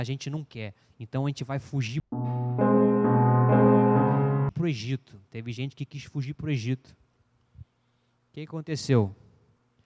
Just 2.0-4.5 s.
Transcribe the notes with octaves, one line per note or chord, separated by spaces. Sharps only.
B2
G#3 C4
B2
G#3 C4
C#3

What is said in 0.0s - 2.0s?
a gente não quer. Então a gente vai fugir